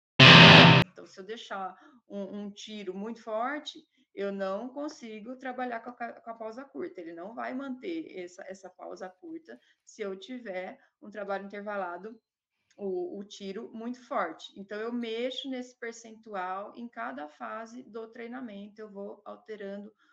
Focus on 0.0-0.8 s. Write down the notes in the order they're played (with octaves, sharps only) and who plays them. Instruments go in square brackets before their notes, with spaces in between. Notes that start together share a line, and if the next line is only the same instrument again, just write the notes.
[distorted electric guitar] E2 C3